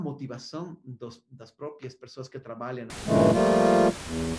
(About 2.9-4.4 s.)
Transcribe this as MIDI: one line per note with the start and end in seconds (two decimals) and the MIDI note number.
3.06 3.31 43
3.06 3.31 46
3.06 3.31 49
3.06 3.31 52
3.06 3.31 56
3.06 3.31 57
3.33 3.88 53
3.33 3.88 55
3.33 3.88 57
3.33 3.88 58
3.33 3.88 65
4.04 4.33 40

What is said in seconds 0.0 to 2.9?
motivação dos, das próprias pessoas que trabalham